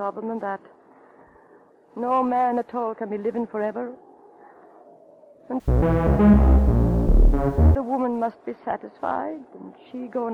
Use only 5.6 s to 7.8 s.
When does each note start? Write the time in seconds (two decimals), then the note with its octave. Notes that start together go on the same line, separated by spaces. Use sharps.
5.68 B1
5.82 E3
6.07 C#2
6.19 G#3
6.33 C2
6.67 A#1
7.07 D1
7.33 C#3
7.58 D#2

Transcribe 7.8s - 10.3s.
a woman must be satisfied, and she going